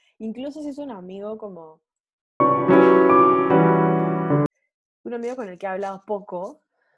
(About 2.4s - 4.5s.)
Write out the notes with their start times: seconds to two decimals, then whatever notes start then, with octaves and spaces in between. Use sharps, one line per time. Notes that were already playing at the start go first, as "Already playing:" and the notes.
Already playing: C#4 G4 B4 D5 B5 C#6
2.68 F#3 C#4 E4 G4 B4
3.09 D6
3.50 E3 G3 C#4 F#4 B4
4.30 D3